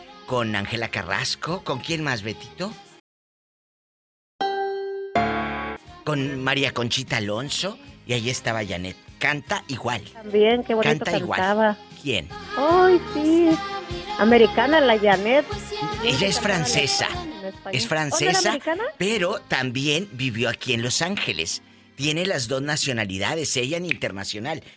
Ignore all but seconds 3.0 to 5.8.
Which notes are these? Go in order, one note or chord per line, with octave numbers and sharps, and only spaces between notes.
G4
D2 A2 F5